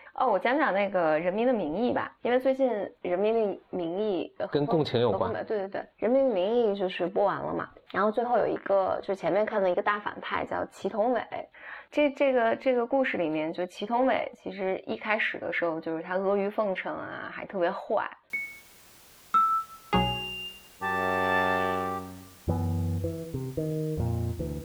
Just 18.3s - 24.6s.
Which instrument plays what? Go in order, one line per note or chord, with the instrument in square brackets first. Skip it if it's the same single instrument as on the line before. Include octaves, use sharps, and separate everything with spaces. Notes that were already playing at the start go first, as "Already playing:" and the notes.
[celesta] C#7
E6
[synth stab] B1 F#3 G#4 [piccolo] F7
[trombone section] F#2 [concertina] G4 [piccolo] A5
[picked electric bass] F#2 E3 B3
E3
C3
D#3
F2 A#2
D2 E3